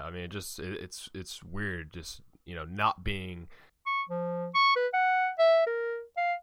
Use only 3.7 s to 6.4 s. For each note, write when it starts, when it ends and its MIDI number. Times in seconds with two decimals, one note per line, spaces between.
3.86 4.02 85
4.09 4.48 53
4.55 4.73 85
4.76 4.87 71
4.94 5.29 78
5.39 5.62 76
5.67 6.03 70
6.17 6.34 77